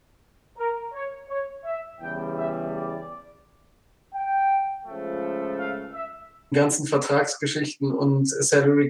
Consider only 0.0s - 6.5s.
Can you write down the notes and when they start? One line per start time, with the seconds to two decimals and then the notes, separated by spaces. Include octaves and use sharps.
0.58 A#4
0.94 C#5
1.29 C#5
1.65 E5
2.00 E2 C#3 G3 G5
2.36 E5
2.72 D5
4.14 G5
4.86 C#2 C#3 F3 A3
5.57 F5
5.93 E5